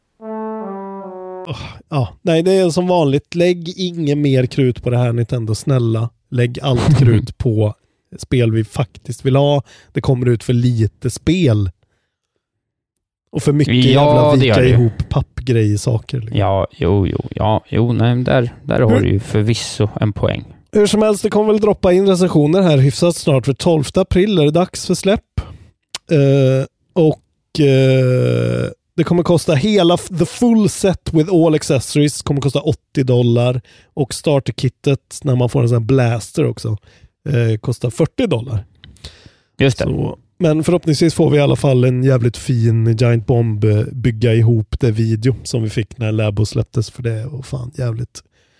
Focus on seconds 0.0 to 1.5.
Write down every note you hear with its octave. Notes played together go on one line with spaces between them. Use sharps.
A3
G3
F#3